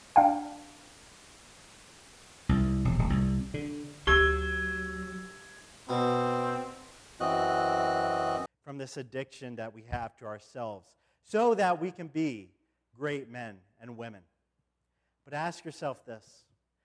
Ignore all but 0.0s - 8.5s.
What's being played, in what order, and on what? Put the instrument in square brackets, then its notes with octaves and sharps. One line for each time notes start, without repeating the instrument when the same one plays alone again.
[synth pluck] D4 F5 G5
[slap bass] C2
E1
D1
C2
D3
[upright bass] D2 [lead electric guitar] F#3 [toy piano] G4 [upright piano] E6 G#6 G7
[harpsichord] B2 [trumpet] C4
[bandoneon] F#2 E3 C4 F#4 D#5 F#6